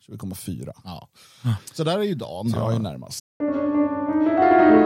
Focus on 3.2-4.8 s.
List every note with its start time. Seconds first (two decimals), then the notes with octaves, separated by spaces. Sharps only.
3.40 D4
3.48 C#4
3.55 D4
3.74 D4
4.08 D#4
4.26 E4
4.37 F#4
4.42 F4
4.51 E4
4.59 D#4
4.68 A3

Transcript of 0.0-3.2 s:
20,4. Ja. Så där är ju Dan. Så jag är närmast.